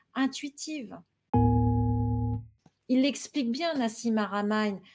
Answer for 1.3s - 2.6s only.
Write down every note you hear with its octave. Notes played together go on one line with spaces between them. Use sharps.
G#1 D2 A2 B3 A#4 G#5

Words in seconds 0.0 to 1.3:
intuitive.